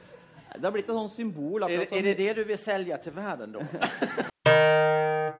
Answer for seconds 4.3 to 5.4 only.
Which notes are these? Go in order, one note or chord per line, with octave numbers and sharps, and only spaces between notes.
D#3